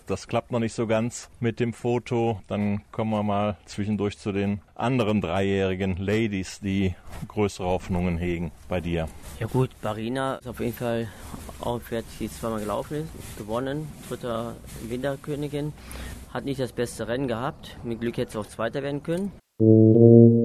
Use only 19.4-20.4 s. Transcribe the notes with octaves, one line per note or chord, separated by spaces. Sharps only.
A2
A#2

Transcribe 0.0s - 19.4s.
Das klappt noch nicht so ganz mit dem Foto. Dann kommen wir mal zwischendurch zu den anderen dreijährigen Ladies, die größere Hoffnungen hegen bei dir. Ja gut, Barina ist auf jeden Fall auch ein Pferd, die zweimal gelaufen ist, gewonnen, dritter Winterkönigin. Hat nicht das beste Rennen gehabt. Mit Glück hätte es auch Zweiter werden können.